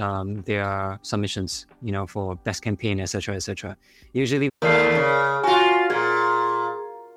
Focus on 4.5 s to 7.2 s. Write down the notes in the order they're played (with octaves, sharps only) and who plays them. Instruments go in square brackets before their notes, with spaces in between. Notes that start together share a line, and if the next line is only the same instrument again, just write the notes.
[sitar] D#2 A3 [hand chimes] A#4 D5 C7
[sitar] C#3
[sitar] F4 F#4 [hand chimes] G#5
[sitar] A#2 [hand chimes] G#4 G#6